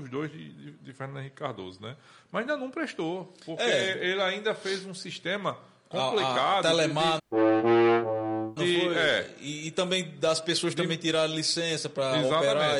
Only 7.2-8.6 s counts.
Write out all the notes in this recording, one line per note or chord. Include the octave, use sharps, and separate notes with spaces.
A2
A#2
A2